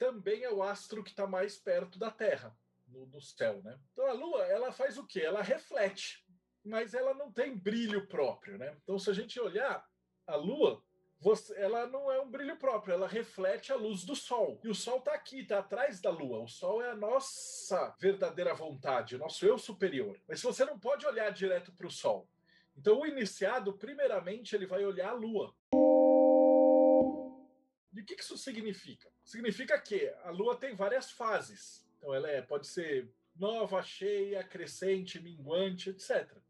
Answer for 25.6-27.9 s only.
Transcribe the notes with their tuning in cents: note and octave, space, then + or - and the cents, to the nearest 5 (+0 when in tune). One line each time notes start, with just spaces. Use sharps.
C4 +0 D#4 -40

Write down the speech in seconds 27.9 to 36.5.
E o que isso significa? Significa que a Lua tem várias fases. Então, ela é, pode ser nova, cheia, crescente, minguante, etc.